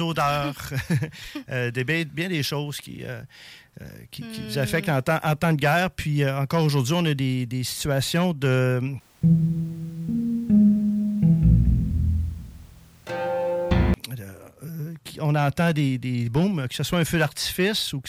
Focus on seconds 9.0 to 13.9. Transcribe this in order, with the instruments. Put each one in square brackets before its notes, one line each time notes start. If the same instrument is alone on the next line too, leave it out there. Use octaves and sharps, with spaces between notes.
[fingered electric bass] E3
A#3
G#3
E3
A#1
E1
[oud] G2 F3
[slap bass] B1 F2 A#2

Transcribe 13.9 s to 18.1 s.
de, euh, qui- on entend des, des booms, que ce soit un feu d'artifice ou que